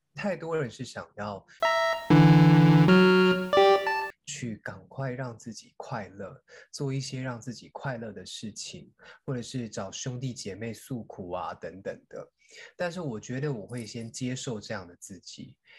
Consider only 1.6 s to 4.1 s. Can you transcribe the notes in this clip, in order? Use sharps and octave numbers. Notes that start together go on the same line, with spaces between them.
E5 A#5
D3 E3
F#3 F6
G4 D5
A5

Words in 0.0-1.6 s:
太多人是想要